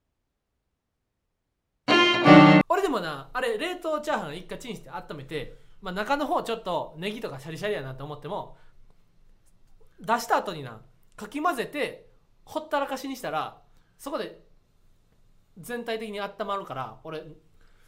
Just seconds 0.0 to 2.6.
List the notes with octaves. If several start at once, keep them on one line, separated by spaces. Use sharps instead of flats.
F4
D#3 F#3 D4